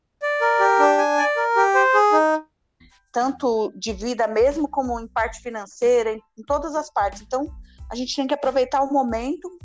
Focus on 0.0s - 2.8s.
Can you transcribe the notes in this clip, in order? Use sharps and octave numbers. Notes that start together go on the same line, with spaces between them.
D5
A#4
G4
D4
G#5
D5
A#4
G4
C5
G#4
D#4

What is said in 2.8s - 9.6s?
tanto de vida mesmo como em parte financeira, em, em todas as partes. Então, a gente tem que aproveitar o momento